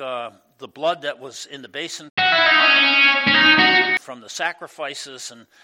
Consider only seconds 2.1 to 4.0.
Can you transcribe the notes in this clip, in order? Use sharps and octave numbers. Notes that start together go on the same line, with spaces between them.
F#4
E4
D#4
C#4
C#4
D#4
F#4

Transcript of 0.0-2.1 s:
uh, the blood that was in the basin